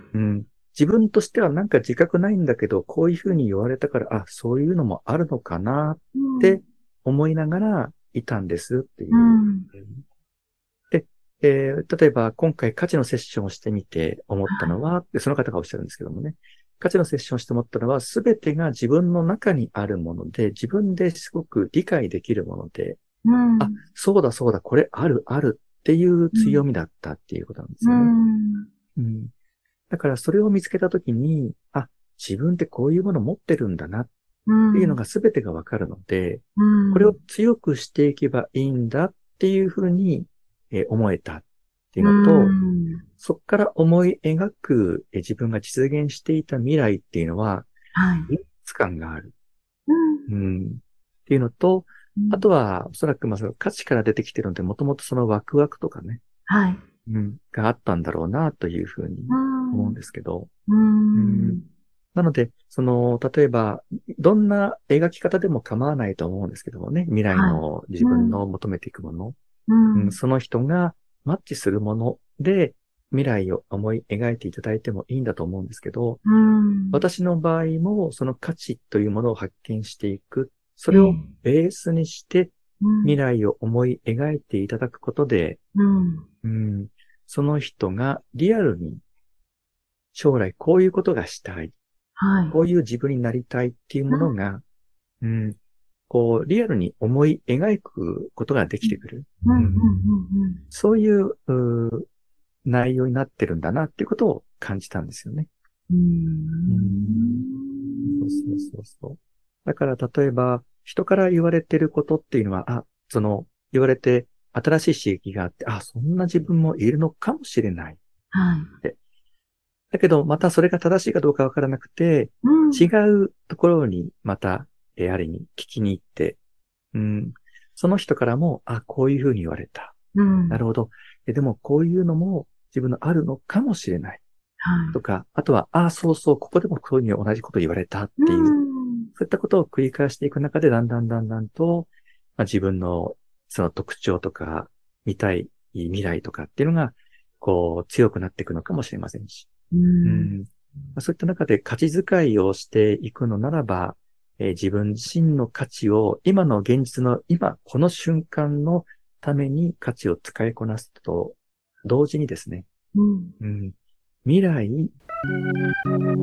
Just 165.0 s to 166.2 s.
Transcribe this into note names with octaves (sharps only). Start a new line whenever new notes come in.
E5
C#3 F#3 F#5
G5
C#3 F#3 D#5
D#5